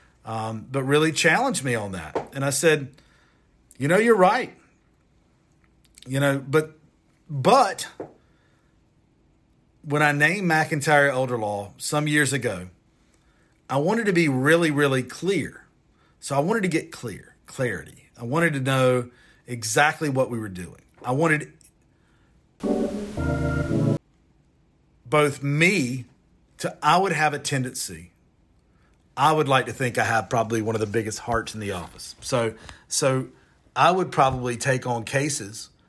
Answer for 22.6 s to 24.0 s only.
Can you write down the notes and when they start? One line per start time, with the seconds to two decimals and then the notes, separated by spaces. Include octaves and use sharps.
22.63 G3 G#3 A#3 C#4 D4 F#4
22.90 G#3
23.17 D#2 C3 D4 E4 A#4 F5
23.69 A#2 D3 E3 G#3 C#4 E4